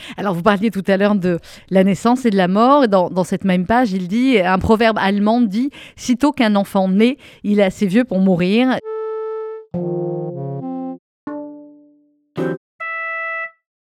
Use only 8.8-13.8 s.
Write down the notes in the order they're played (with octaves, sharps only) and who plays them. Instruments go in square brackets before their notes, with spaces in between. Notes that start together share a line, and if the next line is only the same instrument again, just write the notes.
[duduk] A4
[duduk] D#3 [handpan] F3
[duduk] C#3
C4
[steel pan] D4
[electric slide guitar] D3 E3 F#3 [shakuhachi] C4 [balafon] F#4 G4
[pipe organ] E5